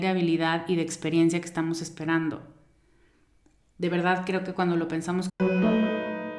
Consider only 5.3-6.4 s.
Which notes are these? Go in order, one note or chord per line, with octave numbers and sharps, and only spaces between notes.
F#3 B4
A3 D#4